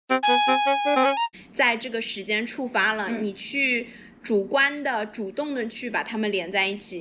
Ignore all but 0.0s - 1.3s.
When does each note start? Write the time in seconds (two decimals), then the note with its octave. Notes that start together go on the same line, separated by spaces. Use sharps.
0.10 C4
0.23 G#5
0.29 B3
0.48 C4
0.66 C#4
0.86 D4
0.96 C4
1.05 C#4
1.17 A#5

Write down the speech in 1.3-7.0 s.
在这个时间触发了，你去。主观的、主动的去把它们连在一起。